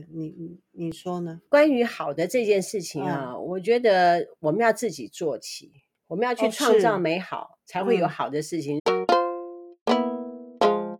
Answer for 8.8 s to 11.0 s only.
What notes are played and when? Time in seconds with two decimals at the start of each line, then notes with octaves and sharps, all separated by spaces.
8.86 F#3 A#4
9.09 F4 C5
9.87 A#3 B3 E4
10.61 F3 G#3 F5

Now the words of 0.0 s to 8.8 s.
你你你说呢？关于好的这件事情啊，嗯、我觉得我们要自己做起，我们要去创造美好，哦、才会有好的事情。